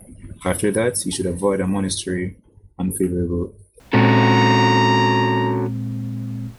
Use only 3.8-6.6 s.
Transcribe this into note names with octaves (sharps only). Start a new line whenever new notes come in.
A#2 G#3 C4 C#4 F#4 A4 A#5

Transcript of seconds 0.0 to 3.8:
After that, he should avoid a monastery unfavorable